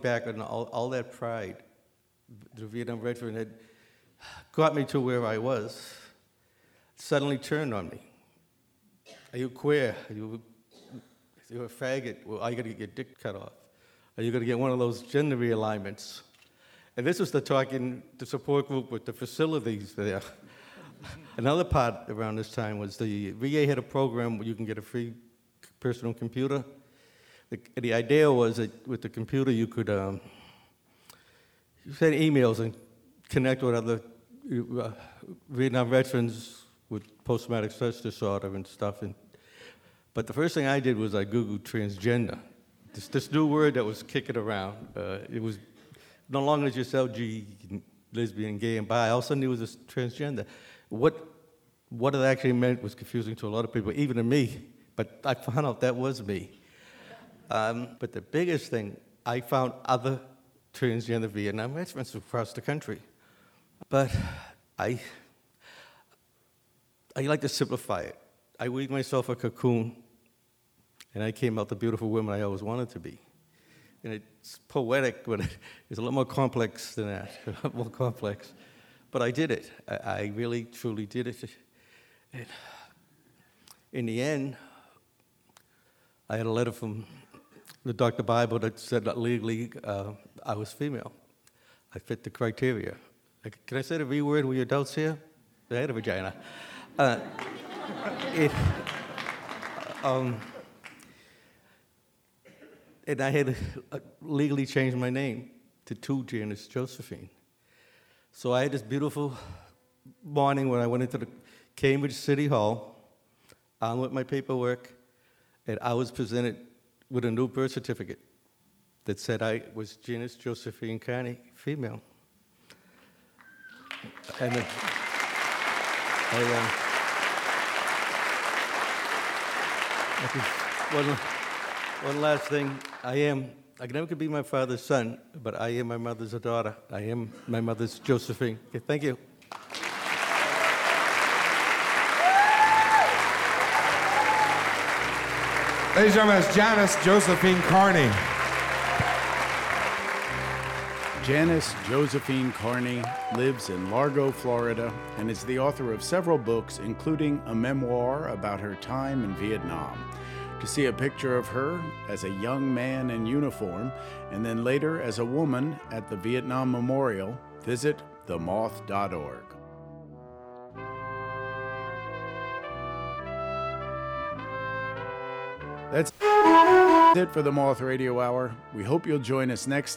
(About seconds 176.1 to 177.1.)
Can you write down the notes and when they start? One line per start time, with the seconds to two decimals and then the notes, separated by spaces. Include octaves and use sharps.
176.22 G#4
176.43 E4
176.65 F#4
176.86 E4